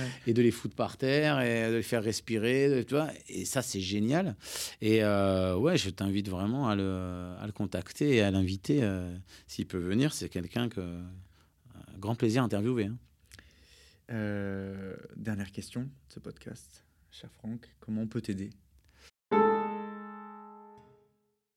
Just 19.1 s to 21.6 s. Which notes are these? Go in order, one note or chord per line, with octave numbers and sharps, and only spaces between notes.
G#3 A4